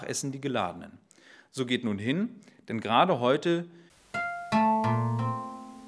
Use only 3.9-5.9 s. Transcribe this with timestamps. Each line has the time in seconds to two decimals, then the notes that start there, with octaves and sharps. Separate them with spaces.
4.14 F5
4.52 A3
4.84 A#2
5.19 C4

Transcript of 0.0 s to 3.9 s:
essen die Geladenen. So geht nun hin, denn gerade heute